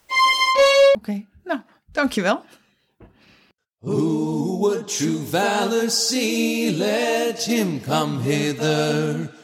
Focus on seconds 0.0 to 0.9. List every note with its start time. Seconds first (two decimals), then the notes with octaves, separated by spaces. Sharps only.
0.13 C6
0.59 C#5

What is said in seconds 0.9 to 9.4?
Okay. Nou, dankjewel. Who would true valor see? Let him come hither.